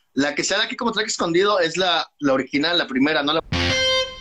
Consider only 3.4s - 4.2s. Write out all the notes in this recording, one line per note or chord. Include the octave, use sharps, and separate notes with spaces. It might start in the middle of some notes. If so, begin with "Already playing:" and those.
F2
C5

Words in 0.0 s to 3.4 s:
La que sale aquí como track escondido es la, la original, la primera, no la